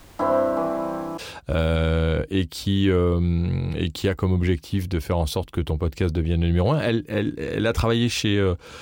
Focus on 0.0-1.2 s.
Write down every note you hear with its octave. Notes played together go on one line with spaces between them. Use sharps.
G2 C4 E4
E3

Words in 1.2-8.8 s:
euh, et qui euh, et qui a comme objectif de faire en sorte que ton podcast devienne le numéro un. Elle elle, elle a travaillé chez euh,